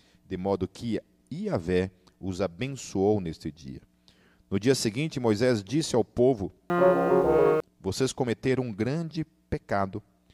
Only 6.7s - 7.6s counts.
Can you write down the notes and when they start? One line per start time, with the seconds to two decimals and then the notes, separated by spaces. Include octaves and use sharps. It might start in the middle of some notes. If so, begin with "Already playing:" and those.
Already playing: F3
6.79 C#3 F#3
6.94 C#2
7.09 C#3 F#3
7.24 C#2 D#3
7.39 C#3 F#3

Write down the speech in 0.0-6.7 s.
de modo que Yahvé os abençoou neste dia. No dia seguinte, Moisés disse ao povo: